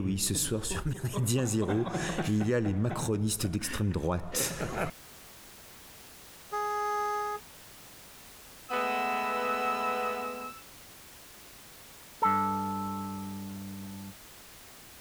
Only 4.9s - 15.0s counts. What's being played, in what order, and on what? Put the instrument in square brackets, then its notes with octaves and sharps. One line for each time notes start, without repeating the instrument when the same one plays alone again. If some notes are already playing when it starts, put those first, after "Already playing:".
[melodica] G#4
[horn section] G#3 A3 B3 [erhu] E6
[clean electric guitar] G2 A4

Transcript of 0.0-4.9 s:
oui, ce soir sur Méridien Zéro, il y a les macronistes d'extrême droite.